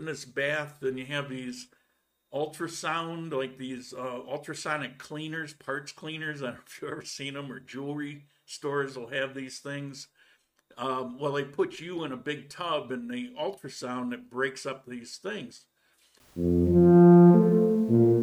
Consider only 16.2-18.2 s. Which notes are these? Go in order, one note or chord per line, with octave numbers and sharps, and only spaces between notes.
F2
F3
A3
A#2